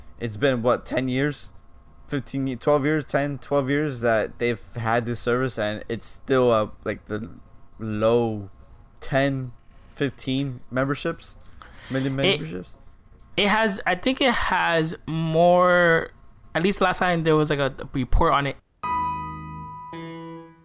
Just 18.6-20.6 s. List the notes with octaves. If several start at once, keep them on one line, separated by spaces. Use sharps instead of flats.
G#1 D#2 B5 D#6
E3